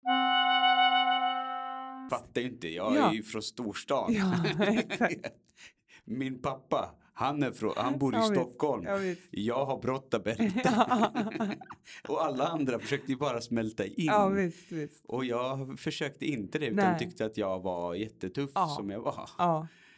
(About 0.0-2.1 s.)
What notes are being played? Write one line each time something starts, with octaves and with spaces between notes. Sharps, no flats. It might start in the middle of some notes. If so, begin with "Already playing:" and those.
C4 F#5